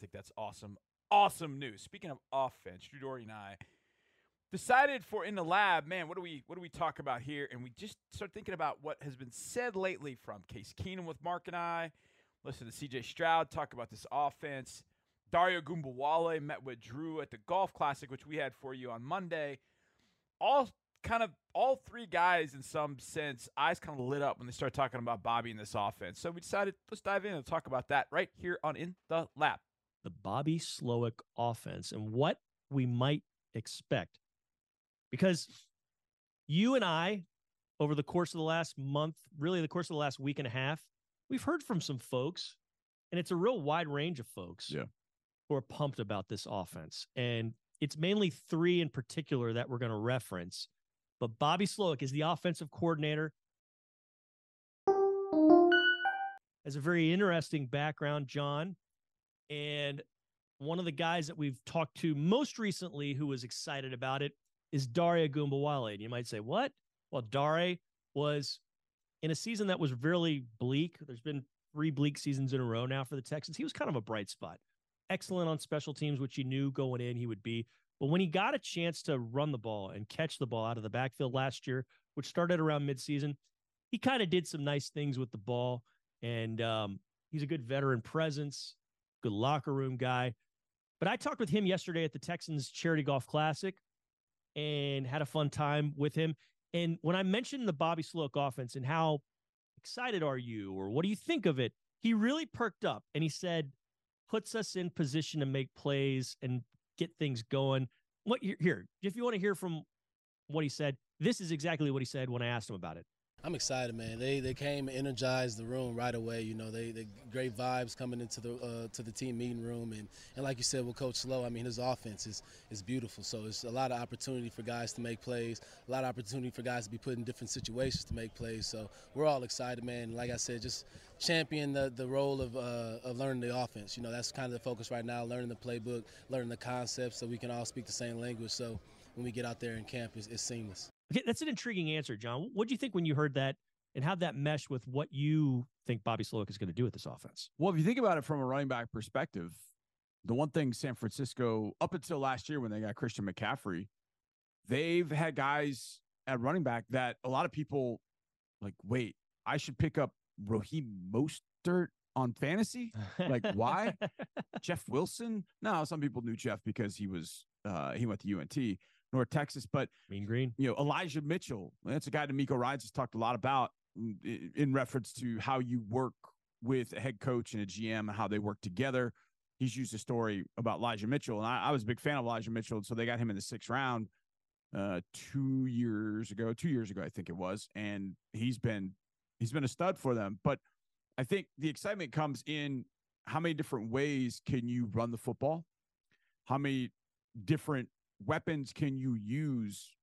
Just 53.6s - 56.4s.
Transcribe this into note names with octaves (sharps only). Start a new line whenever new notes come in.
G4
D#4
F4
F#6
G5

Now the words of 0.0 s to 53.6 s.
think that's awesome. Awesome news. Speaking of offense, Drew Dougherty and I decided for in the lab, man, what do we what do we talk about here? And we just start thinking about what has been said lately from Case Keenum with Mark and I. Listen to CJ Stroud talk about this offense. Dare Ogunbowale met with Drew at the Golf Classic, which we had for you on Monday. All kind of all three guys in some sense, eyes kind of lit up when they started talking about Bobby in this offense. So we decided let's dive in and talk about that right here on In the Lab. The Bobby Slowik offense and what we might expect. Because you and I, over the course of the last month, really the course of the last week and a half, we've heard from some folks, and it's a real wide range of folks yeah. who are pumped about this offense. And it's mainly three in particular that we're going to reference. But Bobby Slowik is the offensive coordinator,